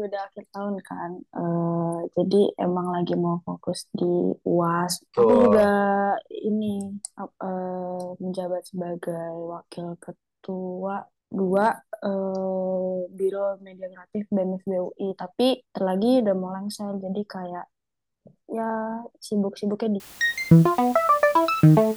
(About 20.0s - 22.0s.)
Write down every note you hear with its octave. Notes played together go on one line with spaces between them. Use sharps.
A#6
C7
E3
F4
B3
E5
D5
D5
E4
E6
D#3
A3